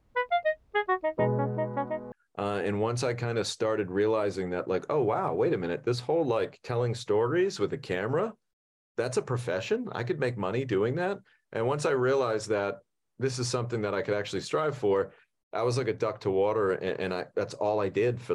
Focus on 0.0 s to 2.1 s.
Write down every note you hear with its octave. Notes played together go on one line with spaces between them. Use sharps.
B4
F5
D#5
G#4
F#4
D#4
B2 G#3 B3 D#4
C#4
D#4
C#4
D#4